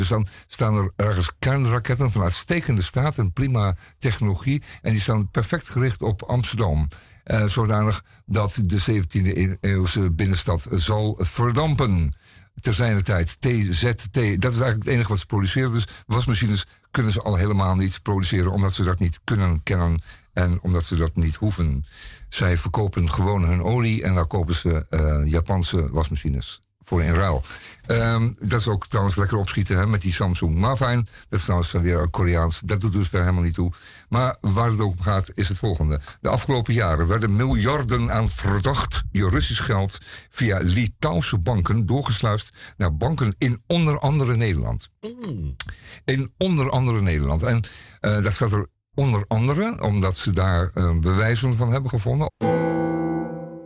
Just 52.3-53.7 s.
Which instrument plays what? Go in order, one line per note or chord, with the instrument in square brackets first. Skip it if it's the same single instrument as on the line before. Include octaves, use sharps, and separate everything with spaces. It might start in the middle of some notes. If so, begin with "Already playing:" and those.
[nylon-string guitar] D#2 E3 C4